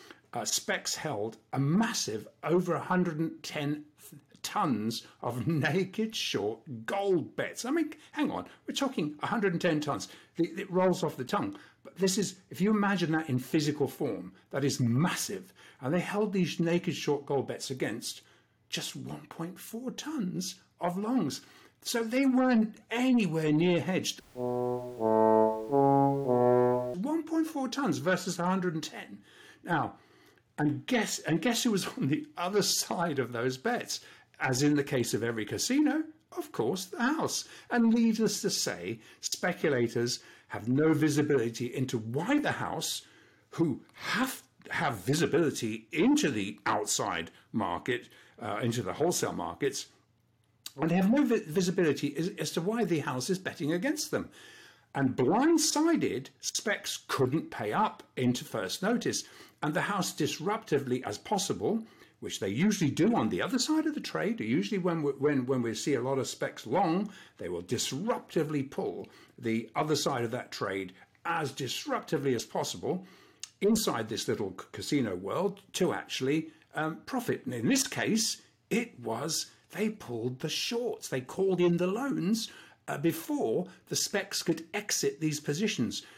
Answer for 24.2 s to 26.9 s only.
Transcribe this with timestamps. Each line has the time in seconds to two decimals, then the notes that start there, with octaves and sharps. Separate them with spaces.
24.37 B2
25.00 A2
25.71 C#3
26.27 B2